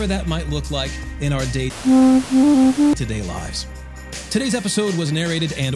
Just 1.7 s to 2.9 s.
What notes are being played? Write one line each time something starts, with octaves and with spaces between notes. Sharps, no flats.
C4
C4
D4
C4
D4